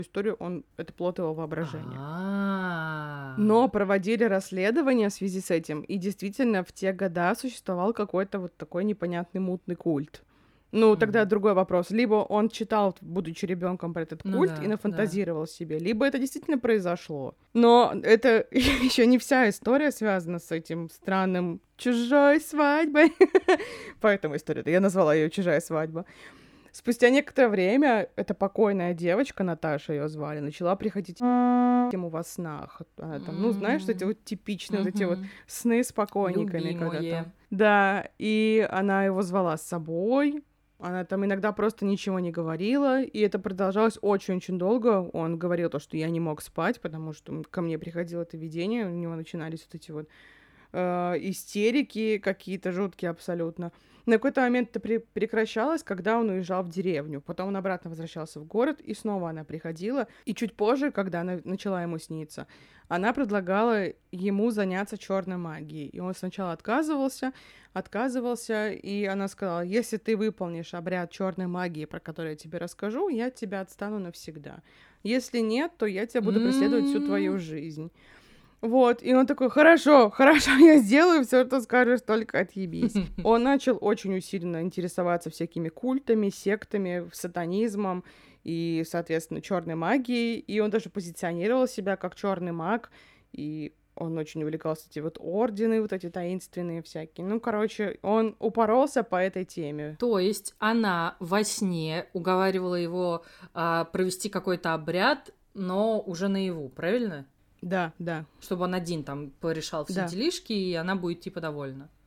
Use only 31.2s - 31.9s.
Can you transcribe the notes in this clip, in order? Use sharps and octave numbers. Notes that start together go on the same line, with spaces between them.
B3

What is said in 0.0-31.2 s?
историю он это плод его воображения. А. Но проводили расследование в связи с этим, и действительно в те года существовал какой-то вот такой непонятный мутный культ. Ну, тогда mm-hmm. другой вопрос. Либо он читал, будучи ребенком, про этот ну культ ну, да, и нафантазировал да. себе, либо это действительно произошло. Но это еще не вся история связана с этим странным чужой свадьбой. Поэтому история я назвала ее чужая свадьба. Спустя некоторое время эта покойная девочка, Наташа ее звали, начала приходить